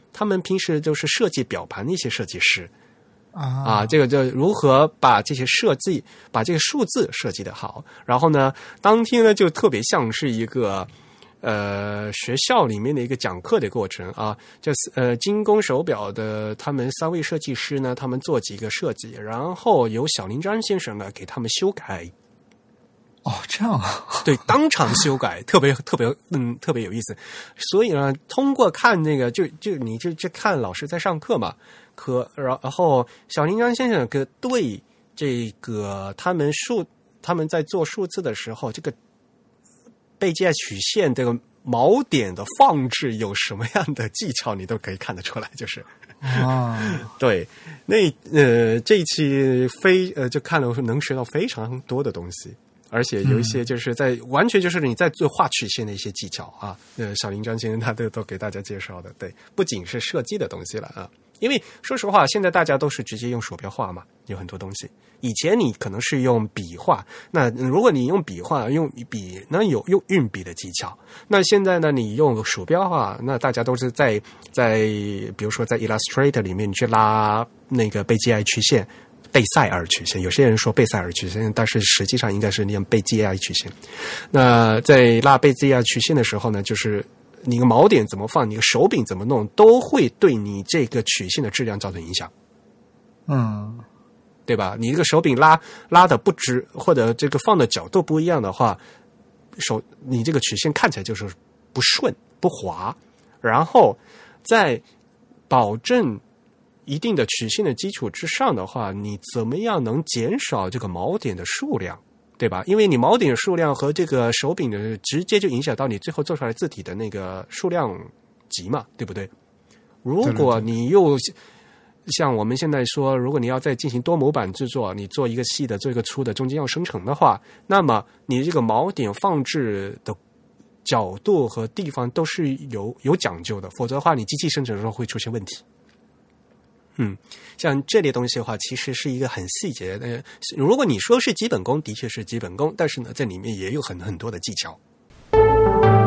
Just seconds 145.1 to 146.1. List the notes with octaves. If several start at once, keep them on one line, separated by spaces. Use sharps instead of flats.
A1 A4
A1
G3
A2 G4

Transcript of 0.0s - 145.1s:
他们平时就是设计表盘的一些设计师啊啊，这个就如何把这些设计，把这个数字设计的好，然后呢，当天呢就特别像是一个呃学校里面的一个讲课的过程啊，就是呃精工手表的他们三位设计师呢，他们做几个设计，然后由小林章先生呢给他们修改，哦，这样啊， 对，当场修改，特别特别嗯特别有意思。所以呢，通过看那个，就就你就就看老师在上课嘛，可然然后小林章先生个对这个他们数他们在做数字的时候，这个贝基亚曲线这个锚点的放置有什么样的技巧，你都可以看得出来，就是。啊，对，那呃这一期非呃就看了能学到非常多的东西，而且有一些就是在、完全就是你在做画曲线的一些技巧啊，呃小林章先生他都都给大家介绍的，对，不仅是设计的东西了啊。因为说实话，现在大家都是直接用鼠标画嘛，有很多东西。以前你可能是用笔画，那如果你用笔画，用笔那有用运笔的技巧。那现在呢，你用鼠标画，那大家都是在在 比如说在 Illustrator 里面你去拉那个被 GI 曲线。贝塞尔曲线，有些人说贝塞尔曲线，但是实际上应该是念贝基亚曲线。那在拉贝基亚曲线的时候呢，就是你个锚点怎么放，你个手柄怎么弄，都会对你这个曲线的质量造成影响。嗯，对吧？你这个手柄拉拉的不直，或者这个放的角度不一样的话，手你这个曲线看起来就是不顺不滑。然后在保证一定的曲线的基础之上的话，你怎么样能减少这个锚点的数量？对吧？因为你锚点数量和这个手柄的直接就影响到你最后做出来字体的那个数量级嘛，对不对？如果你又像我们现在说，如果你要再进行多模板制作，你做一个细的，做一个粗的，中间要生成的话，那么你这个锚点放置的角度和地方都是有有讲究的，否则的话，你机器生成的时候会出现问题。嗯，像这类东西的话，其实是一个很细节的。如果你说是基本功，的确是基本功，但是呢，在里面也有很很多的技巧。